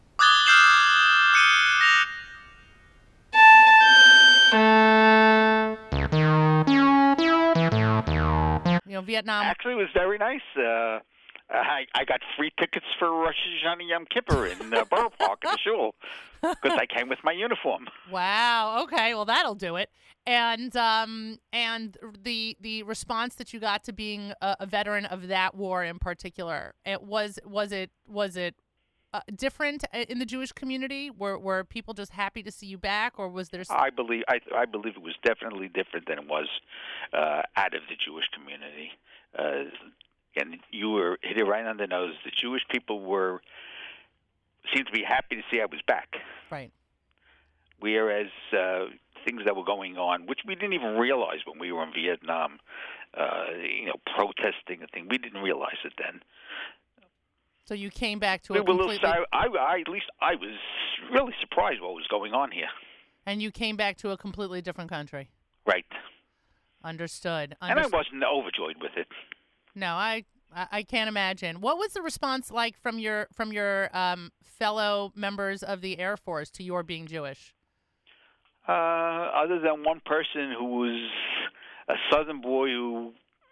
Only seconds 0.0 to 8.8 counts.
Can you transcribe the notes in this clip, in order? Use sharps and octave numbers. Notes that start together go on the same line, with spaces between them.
D6 D#6 F#6 G#6 A6 G7
F6 G6 C7 E7 F#7
F#6 C#7 D#7 G7
A#6 F7
A5
G6
A3
C#2
D#3
C#4
E4
E3
A2
D#2
F3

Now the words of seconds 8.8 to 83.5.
You know, Vietnam. Actually, it was very nice. Uh, I I got free tickets for Rosh Hashanah Yom Kippur in uh, Borough Park in the shul because I came with my uniform. Wow. Okay. Well, that'll do it. And um and the the response that you got to being a, a veteran of that war in particular, it was was it was it uh, different in the Jewish community? Were were people just happy to see you back, or was there? s- I believe I I believe it was definitely different than it was uh, out of the Jewish community. Uh, and you were hit it right on the nose. The Jewish people were seemed to be happy to see I was back. Right. whereas uh, things that were going on, which we didn't even realize when we were in Vietnam, uh, you know, protesting and thing, we didn't realize it then. So you came back to We a a little, completely, I, I, at least I was really surprised what was going on here. and you came back to a completely different country. Right, Understood. and I wasn't overjoyed with it. No, I, I can't imagine. What was the response like from your from your um, fellow members of the Air Force to your being Jewish? Uh, other than one person who was a Southern boy who